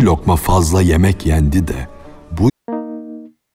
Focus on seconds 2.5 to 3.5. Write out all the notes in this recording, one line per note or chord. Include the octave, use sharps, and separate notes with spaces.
A#3 D#4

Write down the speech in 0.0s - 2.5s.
lokma fazla yemek yendi de bu